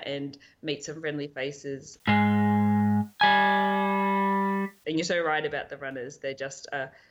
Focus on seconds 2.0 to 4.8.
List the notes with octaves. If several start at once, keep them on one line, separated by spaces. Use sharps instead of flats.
G#2 G#3
G3 G#5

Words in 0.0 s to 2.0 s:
and meet some friendly faces.